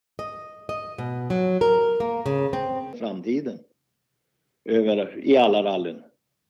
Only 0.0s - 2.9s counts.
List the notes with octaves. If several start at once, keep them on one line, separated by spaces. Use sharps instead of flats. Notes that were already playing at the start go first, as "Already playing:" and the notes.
D#5
D#5
B2
F#3
A#4
A#3
C#3
C4